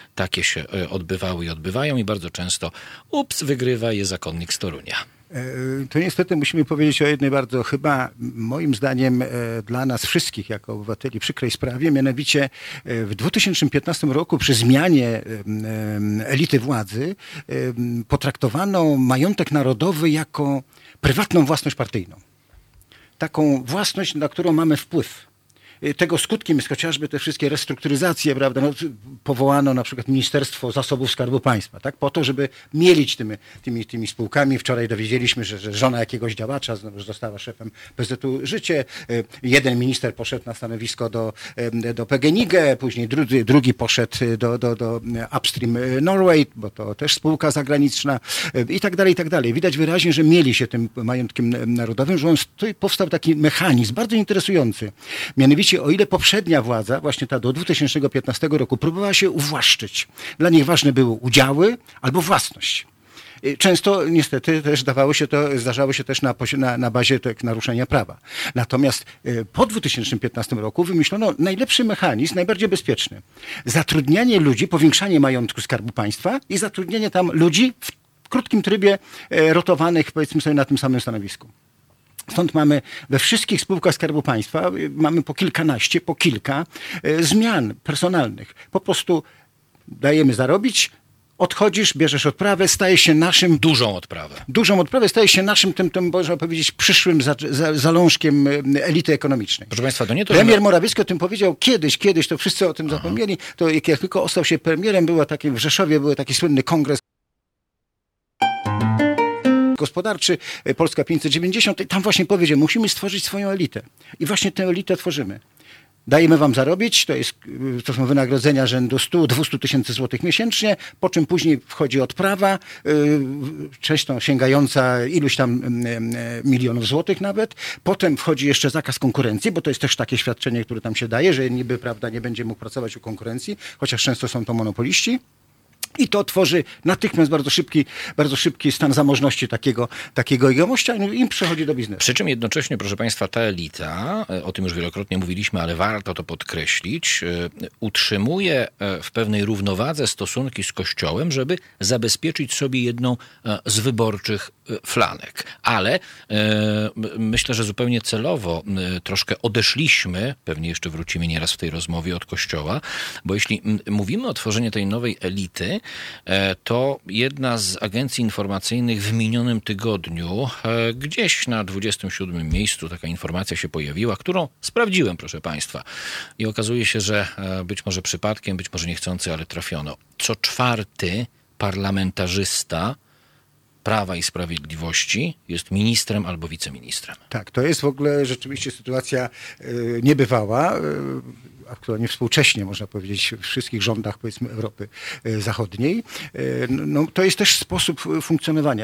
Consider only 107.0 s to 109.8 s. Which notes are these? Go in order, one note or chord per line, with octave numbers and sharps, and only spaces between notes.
G5
G#2
A2
D4
A#4
C4